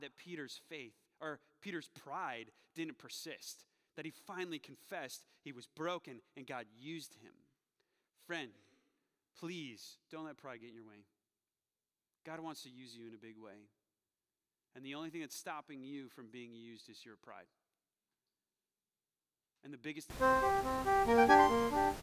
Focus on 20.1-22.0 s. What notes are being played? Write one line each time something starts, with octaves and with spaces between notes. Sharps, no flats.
C4 C5
G4
C4
G4
A#3 A#4
G5
D4 G4 G#5
C6
A#3
D4 G4